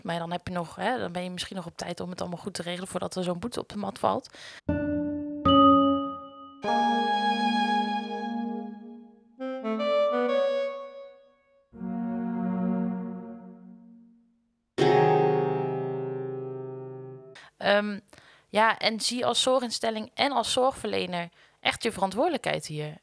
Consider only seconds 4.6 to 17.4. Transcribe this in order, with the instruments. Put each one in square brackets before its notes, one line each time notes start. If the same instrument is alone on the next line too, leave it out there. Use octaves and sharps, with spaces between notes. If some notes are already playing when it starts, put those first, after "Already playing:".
[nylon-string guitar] D4
[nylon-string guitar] C#4 [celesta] D#6 F#7
[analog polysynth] G#3 A#3 [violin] G#5
[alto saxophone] C4
A3
D5
B3
C#5
[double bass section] F#3 A#3
[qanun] C3 D#3 F#3 G#4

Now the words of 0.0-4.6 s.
Maar dan, heb je nog, hè, dan ben je misschien nog op tijd om het allemaal goed te regelen voordat er zo'n boete op de mat valt.